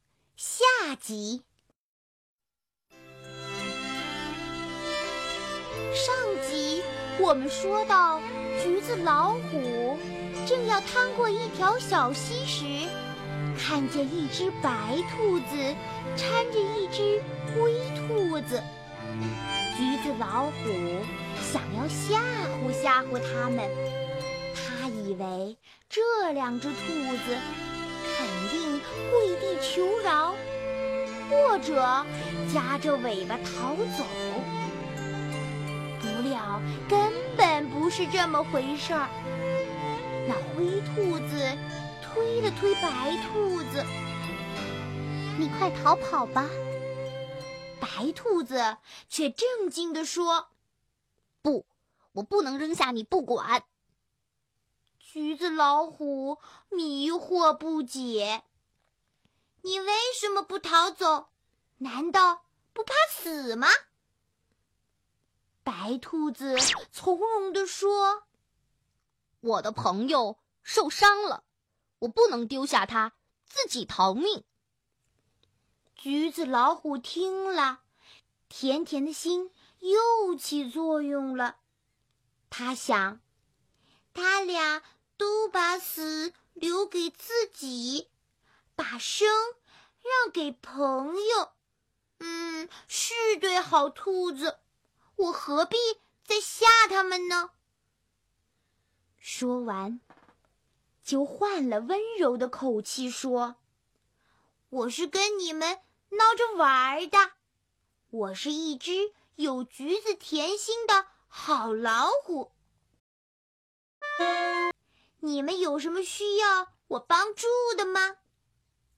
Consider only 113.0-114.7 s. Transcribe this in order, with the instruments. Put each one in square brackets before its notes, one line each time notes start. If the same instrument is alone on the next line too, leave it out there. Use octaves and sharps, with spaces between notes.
[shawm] D5
[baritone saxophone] F4 [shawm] C#5
[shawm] C6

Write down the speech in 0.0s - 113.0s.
下集。上集我们说到，橘子老虎正要趟过一条小溪时，看见一只白兔子搀着一只灰兔子。橘子老虎想要吓唬吓唬它们。以为这两只兔子肯定跪地求饶，或者夹着尾巴逃走。不料根本不是这么回事儿。那灰兔子推了推白兔子：“你快逃跑吧！”白兔子却正经地说：“不，我不能扔下你不管。”橘子老虎迷惑不解：“你为什么不逃走？难道不怕死吗？”白兔子从容地说：“我的朋友受伤了，我不能丢下他自己逃命。”橘子老虎听了，甜甜的心又起作用了。他想，他俩。都把死留给自己，把生让给朋友。嗯，是对好兔子，我何必再吓他们呢？说完，就换了温柔的口气说：“我是跟你们闹着玩的，我是一只有橘子甜心的好老虎。